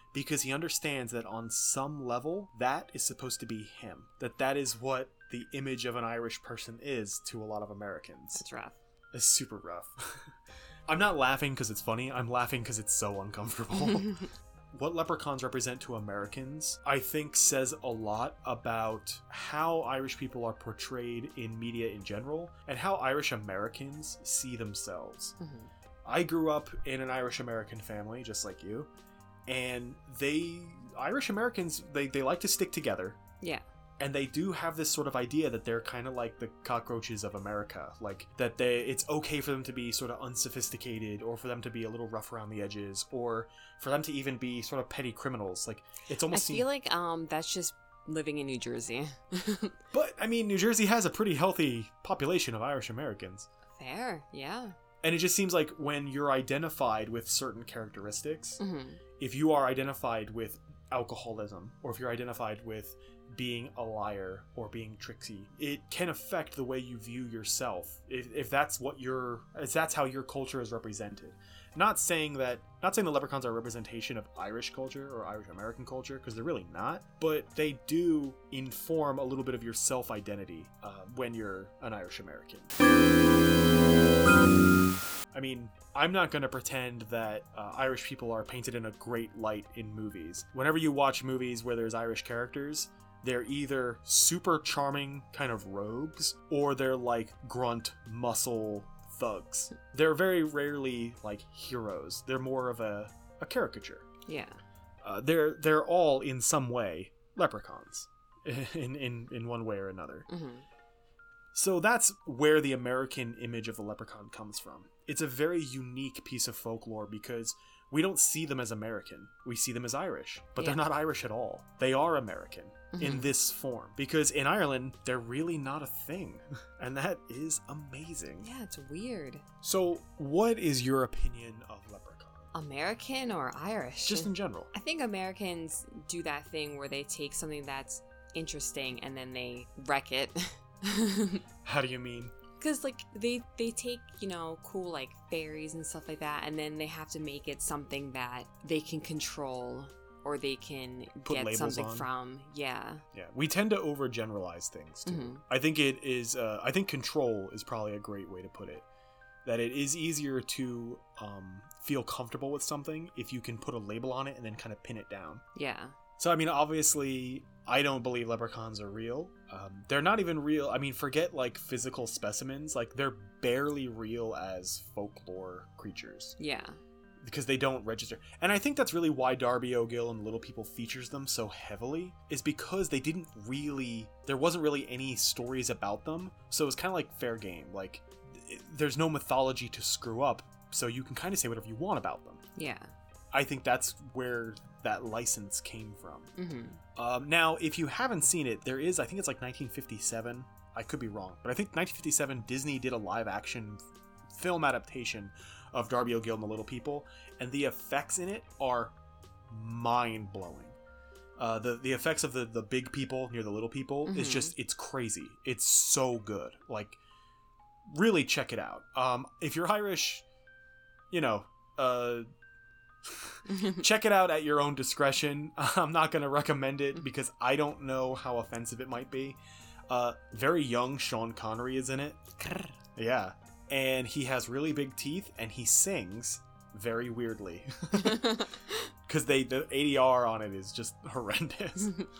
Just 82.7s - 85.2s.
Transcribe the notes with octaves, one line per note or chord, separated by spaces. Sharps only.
E2 C4 D4 B4 D6 G6 G#6
F#2 D#6 F6 D#7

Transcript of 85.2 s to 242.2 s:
I mean i'm not going to pretend that uh, irish people are painted in a great light in movies. Whenever you watch movies where there's irish characters they're either super charming kind of rogues or they're like grunt muscle thugs. They're very rarely like heroes. They're more of a, a caricature. Yeah. uh, they're they're all in some way leprechauns in in in one way or another. Hmm so that's where the American image of the leprechaun comes from. It's a very unique piece of folklore because we don't see them as American. We see them as Irish, but they're not Irish at all. They are American in Mhm. this form because in Ireland, they're really not a thing. And that is amazing. Yeah, it's weird. So, what is your opinion of leprechaun? American or Irish? Just in general. I think Americans do that thing where they take something that's interesting and then they wreck it. How do you mean? Because like they they take you know cool like fairies and stuff like that and then they have to make it something that they can control or they can Put get something on. from yeah Yeah, we tend to overgeneralize things too. Mhm. I think it is. Uh, I think control is probably a great way to put it. That it is easier to um, feel comfortable with something if you can put a label on it and then kind of pin it down. yeah So I mean, obviously, I don't believe leprechauns are real. Um, they're not even real. I mean, forget like physical specimens. Like they're barely real as folklore creatures yeah because they don't register. And I think that's really why Darby O'Gill and Little People features them so heavily is because they didn't really there wasn't really any stories about them. So it was kind of like fair game. Like th- there's no mythology to screw up, so you can kind of say whatever you want about them. yeah I think that's where that license came from. mm-hmm. Um, now, if you haven't seen it, there is I think it's like 1957. I could be wrong, but I think 1957 Disney did a live action film adaptation of Darby O'Gill and the Little People, and the effects in it are mind blowing. Uh, the the effects of the the big people near the little people is Mhm. just it's crazy. It's so good. Like really check it out. Um, if you're Irish, you know, uh, check it out at your own discretion. I'm not going to recommend it because I don't know how offensive it might be. Uh, very young Sean Connery is in it. Yeah. And he has really big teeth and he sings very weirdly because they the ADR on it is just horrendous.